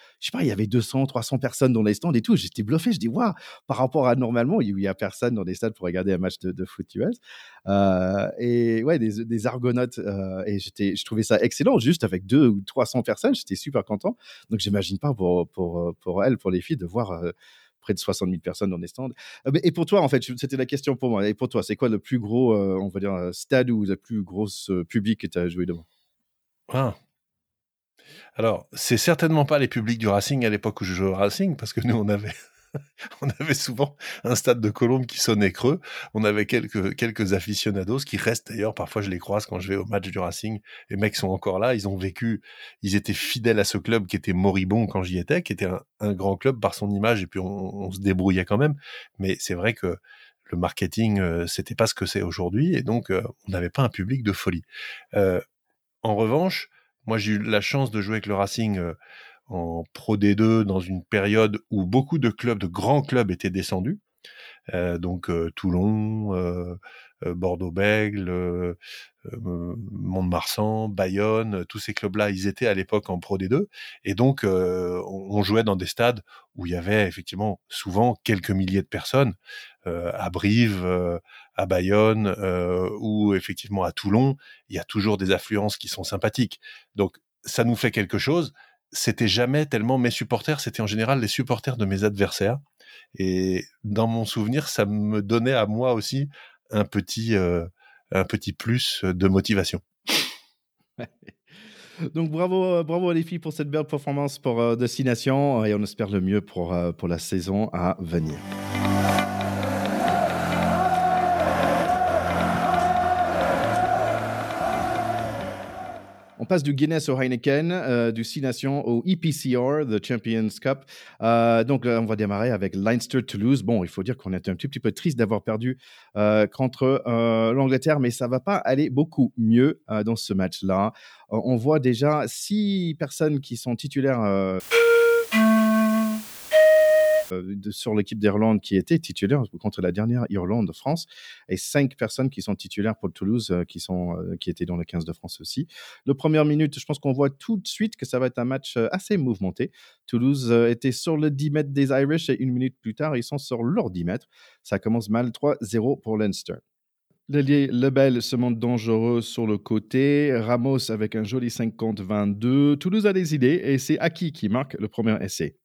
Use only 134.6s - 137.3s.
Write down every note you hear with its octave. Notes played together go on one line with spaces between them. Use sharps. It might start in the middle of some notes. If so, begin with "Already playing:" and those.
A#4
A3
D#5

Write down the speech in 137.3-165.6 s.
sur l'équipe d'Irlande qui étaient titulaires contre la dernière Irlande de France et cinq personnes qui sont titulaires pour Toulouse qui, sont, qui étaient dans le 15 de France aussi. Le première minute, je pense qu'on voit tout de suite que ça va être un match assez mouvementé. Toulouse euh, était sur le 10 mètres des Irish et une minute plus tard, ils sont sur leur 10 mètres. Ça commence mal 3-0 pour Leinster. L'ailier Lebel se montre dangereux sur le côté. Ramos avec un joli 50-22. Toulouse a des idées et c'est Aki qui marque le premier essai.